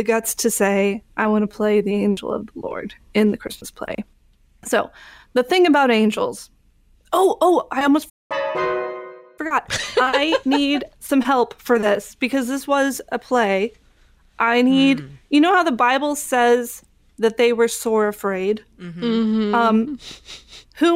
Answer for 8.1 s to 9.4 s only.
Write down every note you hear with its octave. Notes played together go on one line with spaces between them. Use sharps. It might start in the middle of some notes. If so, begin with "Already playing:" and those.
C#5 D#5 A5 B5
F#4 B4 C5 D#5 C6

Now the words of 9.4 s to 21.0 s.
forgot. I need some help for this because this was a play. I need, hmm. you know how the Bible says that they were sore afraid? Mm-hmm. Mm-hmm. Um, who